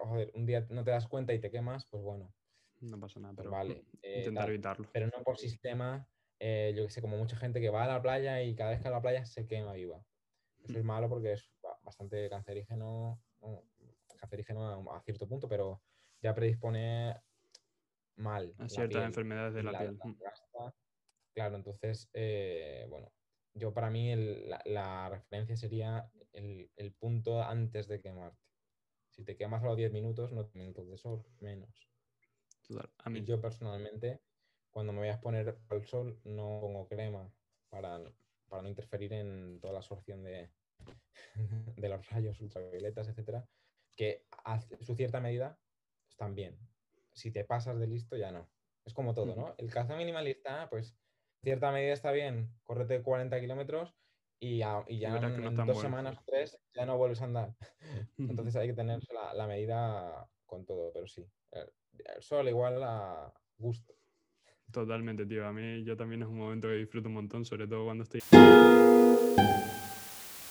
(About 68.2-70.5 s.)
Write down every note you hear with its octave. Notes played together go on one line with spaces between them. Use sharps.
B3 F4 G#4 A#4
G5